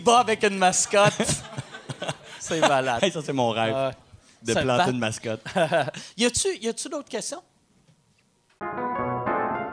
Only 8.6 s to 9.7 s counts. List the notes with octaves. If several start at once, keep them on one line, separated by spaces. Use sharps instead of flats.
G#3 F4
B3
B2 C#5
G#3 A3 C4 D4 F4 A4
F5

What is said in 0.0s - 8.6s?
bat avec une mascotte. C'est malade. Hey, ça, c'est mon rêve. Ouais. de planter une mascotte. y a-tu, y a-tu d'autres questions?